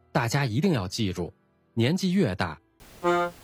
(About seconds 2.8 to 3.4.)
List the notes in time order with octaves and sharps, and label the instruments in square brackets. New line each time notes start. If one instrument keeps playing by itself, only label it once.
[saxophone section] F3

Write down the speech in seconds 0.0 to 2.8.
大家一定要记住，年纪越大，